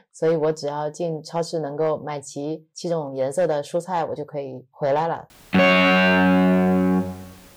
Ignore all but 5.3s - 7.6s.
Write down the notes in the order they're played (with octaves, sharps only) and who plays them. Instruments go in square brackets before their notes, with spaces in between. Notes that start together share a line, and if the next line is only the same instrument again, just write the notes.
[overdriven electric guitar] F#2 C#5